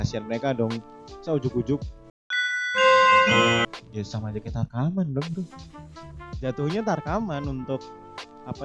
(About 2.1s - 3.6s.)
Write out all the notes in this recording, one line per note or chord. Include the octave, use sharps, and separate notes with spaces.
F#6 B6
C5 G6 F7
A#2 D#7 F#7 G7